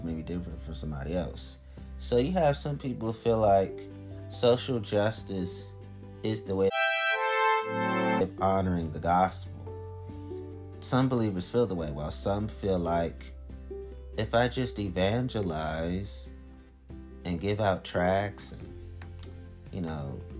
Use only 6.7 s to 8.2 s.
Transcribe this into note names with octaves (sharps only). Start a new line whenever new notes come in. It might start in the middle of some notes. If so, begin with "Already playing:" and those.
Already playing: E5 G5
A4 C5
A2 F#3 C4 A4 C5